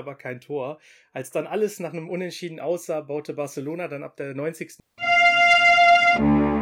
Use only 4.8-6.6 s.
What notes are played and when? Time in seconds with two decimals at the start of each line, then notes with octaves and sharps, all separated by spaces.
5.04 F5
6.20 D2